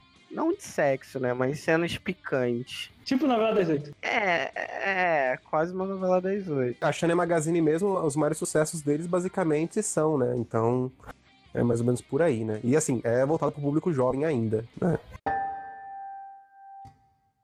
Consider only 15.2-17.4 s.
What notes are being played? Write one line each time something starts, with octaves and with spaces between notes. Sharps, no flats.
G5 A6